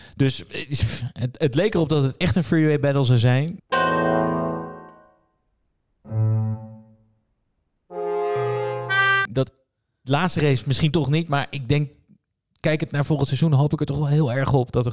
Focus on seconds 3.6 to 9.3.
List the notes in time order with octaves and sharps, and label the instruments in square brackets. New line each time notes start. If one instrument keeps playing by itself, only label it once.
[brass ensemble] E2 A2 [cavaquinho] D#4 F#4 C5
[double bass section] A2
[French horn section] F3 G#4
[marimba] B2
[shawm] G4